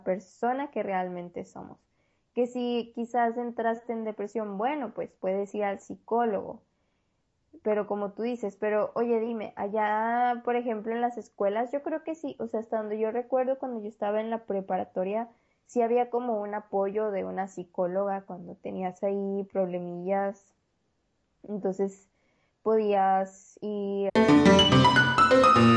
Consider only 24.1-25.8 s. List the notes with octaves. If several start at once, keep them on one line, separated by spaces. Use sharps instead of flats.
A3
D3
G3
F#7
C3
B5
F#6
E6
C4
D#6
A#2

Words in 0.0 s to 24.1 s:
persona que realmente somos. Que si quizás entraste en depresión, bueno, pues puedes ir al psicólogo. Pero como tú dices, pero oye, dime, allá, por ejemplo, en las escuelas, yo creo que sí, o sea, hasta donde yo recuerdo cuando yo estaba en la preparatoria, sí había como un apoyo de una psicóloga cuando tenías ahí problemillas. Entonces, podías ir